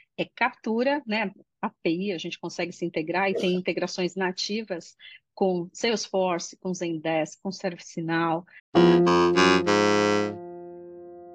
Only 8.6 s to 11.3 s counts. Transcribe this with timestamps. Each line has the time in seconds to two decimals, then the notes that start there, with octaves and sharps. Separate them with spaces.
8.75 E2 F3
9.06 F2
9.36 F#2
9.67 G#2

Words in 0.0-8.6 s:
é captura, né, API, a gente consegue se integrar e tem integrações nativas com Salesforce, com Zendesk, com ServiceNow,